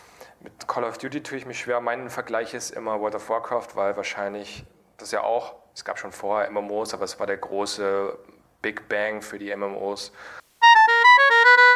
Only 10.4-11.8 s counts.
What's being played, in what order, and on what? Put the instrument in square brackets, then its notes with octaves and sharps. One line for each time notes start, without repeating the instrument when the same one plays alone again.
[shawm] A#5
A5
A#4
B5
C#5
A#4
B4
B4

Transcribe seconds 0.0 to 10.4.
Mit Call of Duty tue ich mich schwer. Mein Vergleich ist immer World of Warcraft, weil wahrscheinlich das ja auch, es gab schon vorher MMOs, aber es war der große Big Bang für die MMOs